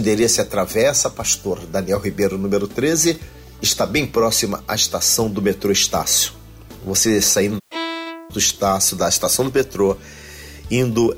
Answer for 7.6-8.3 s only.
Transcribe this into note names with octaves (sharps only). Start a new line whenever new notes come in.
E4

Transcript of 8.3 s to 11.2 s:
do Estácio, da estação do metrô, indo